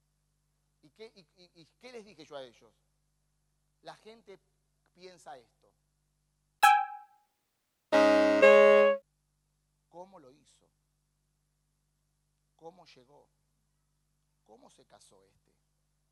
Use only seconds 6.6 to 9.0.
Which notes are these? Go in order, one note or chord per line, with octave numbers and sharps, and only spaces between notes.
G5 G#5 E6
G#2 C#4 D#4
G#3 C#5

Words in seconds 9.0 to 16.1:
¿Cómo lo hizo? ¿Cómo llegó? ¿Cómo se casó este?